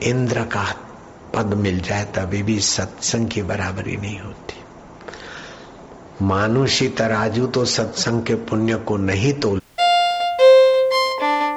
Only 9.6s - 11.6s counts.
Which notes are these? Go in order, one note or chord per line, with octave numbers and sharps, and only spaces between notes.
F5
C5
C6
D4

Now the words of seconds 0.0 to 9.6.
इंद्र का पद मिल जाए, तभी भी सत्संग की बराबरी नहीं होती। मानुषी तराजू तो सत्संग के पुण्य को नहीं तोल